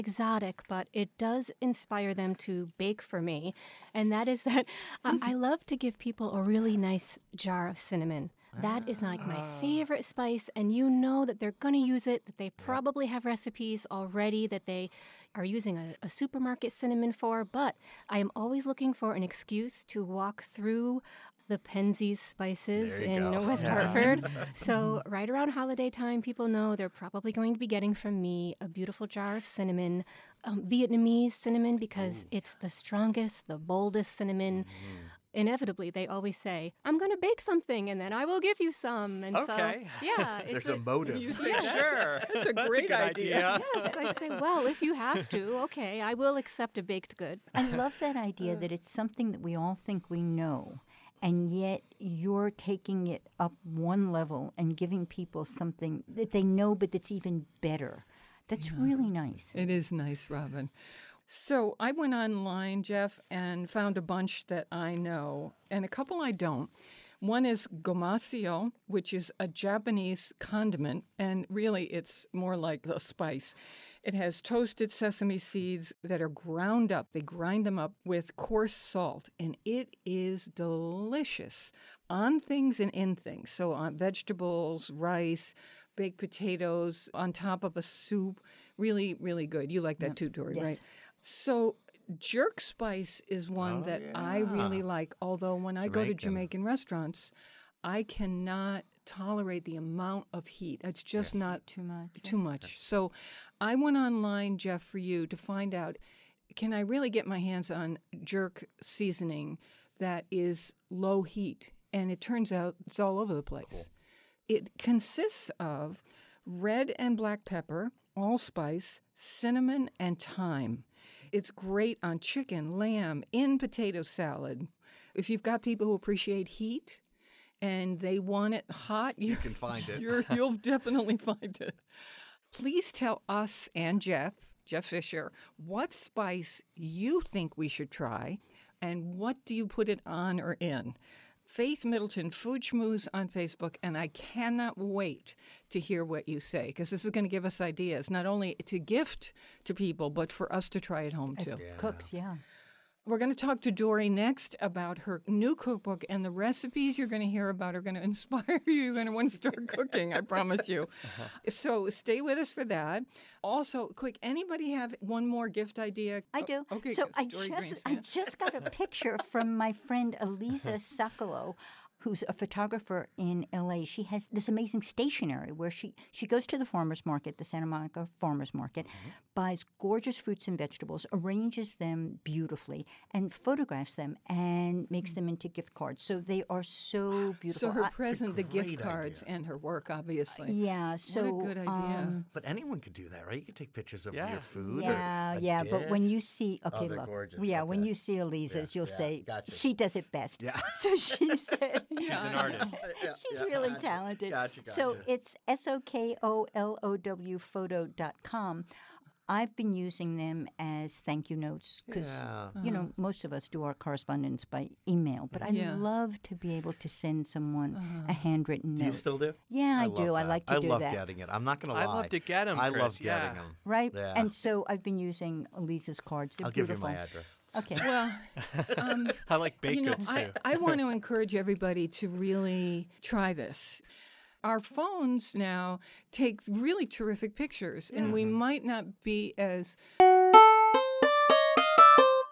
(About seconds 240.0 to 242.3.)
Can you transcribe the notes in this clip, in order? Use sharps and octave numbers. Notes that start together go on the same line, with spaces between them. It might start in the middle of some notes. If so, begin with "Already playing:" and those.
Already playing: F#4
A4
C5
D5
C#5 D#5
D#5 F5
D5 E5
C5